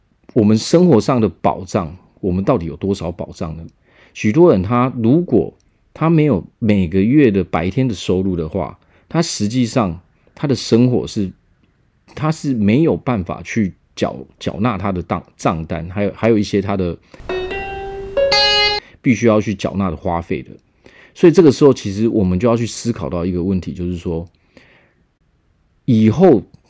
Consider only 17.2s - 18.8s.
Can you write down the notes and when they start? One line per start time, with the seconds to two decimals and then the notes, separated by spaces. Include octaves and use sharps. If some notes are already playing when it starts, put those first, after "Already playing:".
17.29 F#4
17.51 G4
18.17 C#5
18.32 G#4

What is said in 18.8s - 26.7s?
必须要去缴纳的花费的，所以这个时候其实我们就要去思考到一个问题，就是说以后